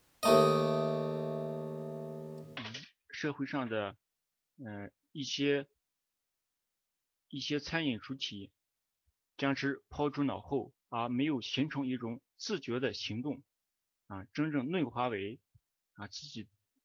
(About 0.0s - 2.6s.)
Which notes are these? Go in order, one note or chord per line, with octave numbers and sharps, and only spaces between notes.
D#2 A3 D#5